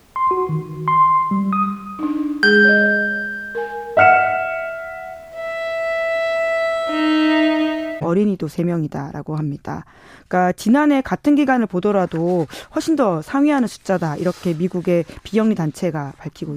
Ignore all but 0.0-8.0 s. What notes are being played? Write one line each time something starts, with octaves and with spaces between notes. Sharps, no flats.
C6
F#4
D#3
C6
G3
D#6
D4 D#4
G#3 G#4 G6
C#5 D#5
A#4 G#5
E5 F#5 F6 C#7 E7
E5
D#4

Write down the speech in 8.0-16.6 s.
어린이도 3명이다라고 합니다. 그러니까 지난해 같은 기 간을 보더라도 훨씬 더 상회하는 숫자다 이렇게 미국의 비영리 단체가 밝히고